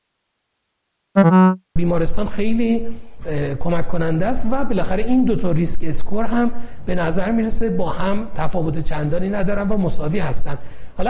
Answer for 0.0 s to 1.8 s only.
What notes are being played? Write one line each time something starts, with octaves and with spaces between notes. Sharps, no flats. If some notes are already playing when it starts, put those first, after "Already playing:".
G3
E3
F#3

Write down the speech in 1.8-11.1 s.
بیمارستان خیلی کمک کننده است و بالاخره این دو تا risk score هم به نظر می‌رسه با هم تفاوت چندانی ندارن و مساوی هستن. حالا